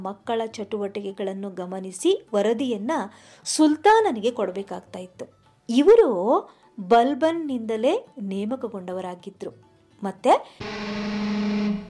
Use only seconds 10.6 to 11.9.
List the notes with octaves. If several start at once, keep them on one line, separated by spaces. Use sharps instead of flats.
G#3 A3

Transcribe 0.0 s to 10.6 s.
ಮಕ್ಕಳ ಚಟುವಟಿಕೆಗಳನ್ನು ಗಮನಿಸಿ ವರದಿಯನ್ನು ಸುಲ್ತಾನನಿಗೆ ಕೊಡಬೇಕಾಗ್ತಾ ಇತ್ತು. ಇವರು ಬಲ್ಬನ್ನಿಂದಲೇ ನೇಮಕಗೊಂಡವರಾಗಿದ್ದರು ಮತ್ತು